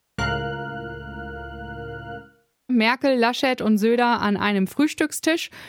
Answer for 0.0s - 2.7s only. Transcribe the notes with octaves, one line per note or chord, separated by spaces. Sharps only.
C#2 A2 A#4 F5 F6 F#6